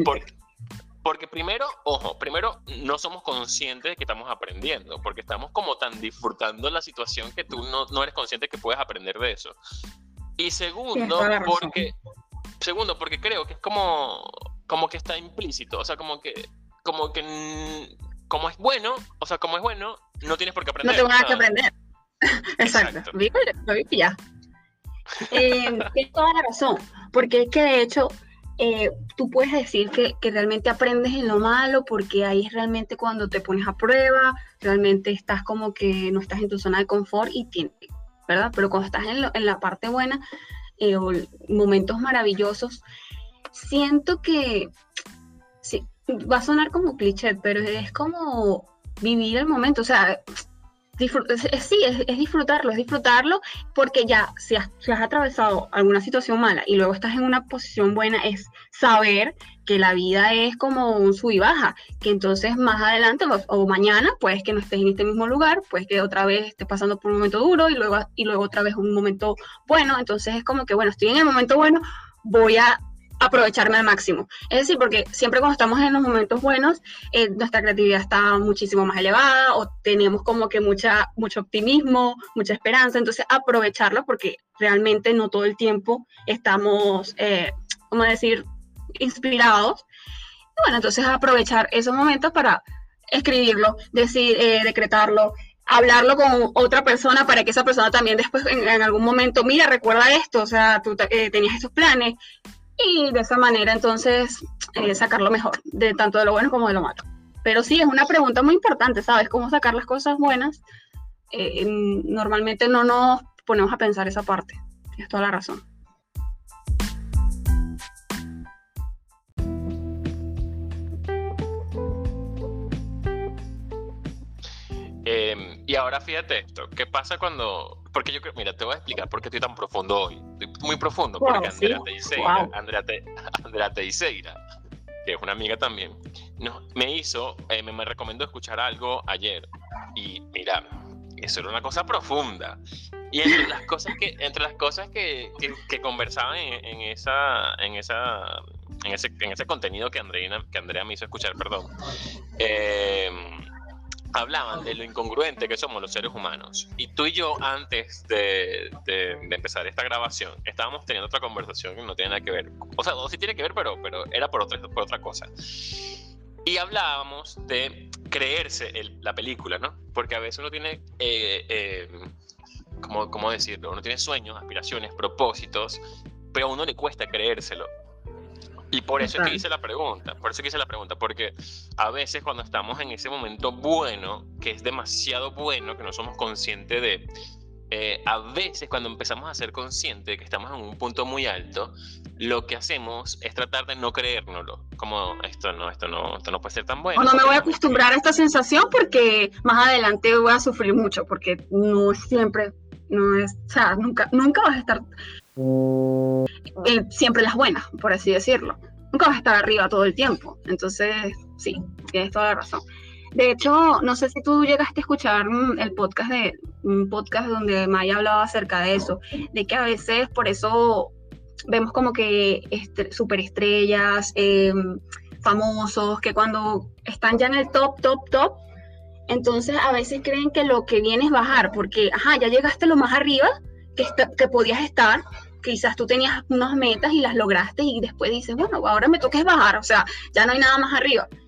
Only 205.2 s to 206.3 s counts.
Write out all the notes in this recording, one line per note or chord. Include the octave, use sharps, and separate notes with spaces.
C3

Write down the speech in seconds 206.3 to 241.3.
eh, siempre las buenas, por así decirlo nunca vas a estar arriba todo el tiempo. Entonces, sí, tienes toda la razón. De hecho, no sé si tú llegaste a escuchar mm, el podcast de un podcast donde Maya hablaba acerca de eso, de que a veces por eso vemos como que superestrellas, em, famosos, que cuando están ya en el top, top, top, entonces a veces creen que lo que viene es bajar, porque, ajá, ya llegaste lo más arriba que, que podías estar, quizás tú tenías unas metas y las lograste y después dices, bueno, ahora me toca bajar, o sea, ya no hay nada más arriba.